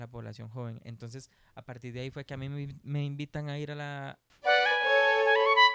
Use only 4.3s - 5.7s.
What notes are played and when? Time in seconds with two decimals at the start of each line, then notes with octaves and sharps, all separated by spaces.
4.45 B4 D5 F#5
4.66 G#5
4.85 A4 C#5
5.26 G#5
5.36 B5
5.46 C#6
5.56 B5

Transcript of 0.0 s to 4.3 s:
la población joven. Entonces a partir de ahí fue que a mí me, me invitan a ir a, la,